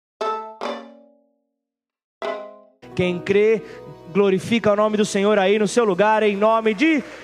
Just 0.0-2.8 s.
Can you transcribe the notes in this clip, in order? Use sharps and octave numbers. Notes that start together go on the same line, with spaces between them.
A3 A4 E5
A#3 C#4 D5
G#3 C4 E5